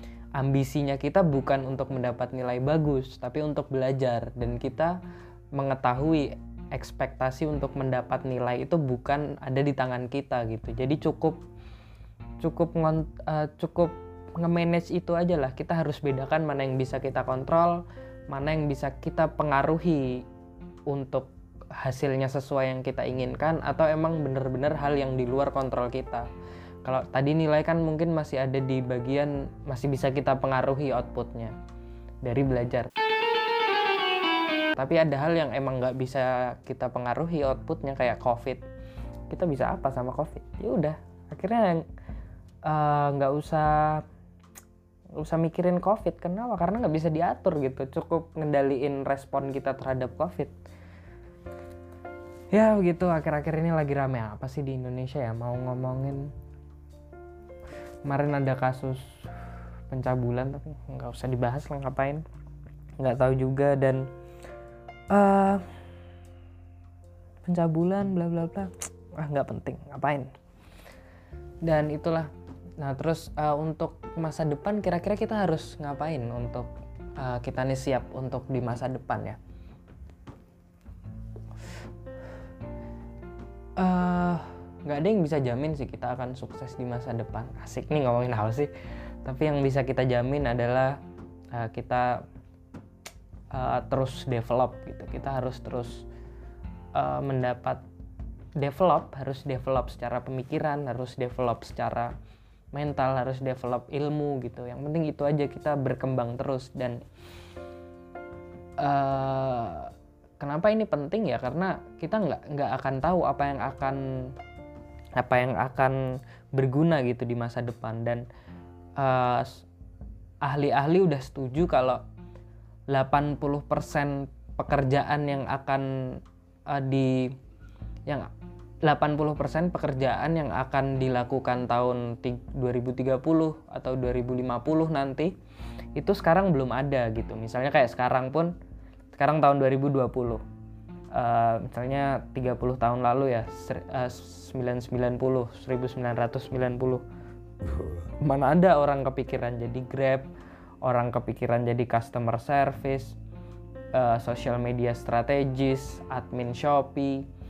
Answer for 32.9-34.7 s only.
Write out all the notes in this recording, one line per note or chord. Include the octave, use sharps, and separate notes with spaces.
A4
A4
A#4
A4
A#4
A4
G4
G#4
G4
F#4
E4
D#4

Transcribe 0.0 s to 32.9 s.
ambisinya kita bukan untuk mendapat nilai bagus, tapi untuk belajar dan kita mengetahui ekspektasi untuk mendapat nilai itu bukan ada di tangan kita gitu. Jadi cukup cukup uh, cukup nge-manage itu aja lah. Kita harus bedakan mana yang bisa kita kontrol, mana yang bisa kita pengaruhi untuk hasilnya sesuai yang kita inginkan atau emang bener-bener hal yang di luar kontrol kita kalau tadi nilai kan mungkin masih ada di bagian masih bisa kita pengaruhi outputnya dari belajar.